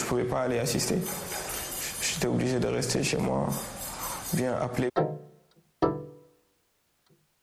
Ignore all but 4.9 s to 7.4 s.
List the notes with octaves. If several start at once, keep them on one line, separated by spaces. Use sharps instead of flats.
B2 D3 D#3 F3 G#3
B1 G2 D3 E4 D5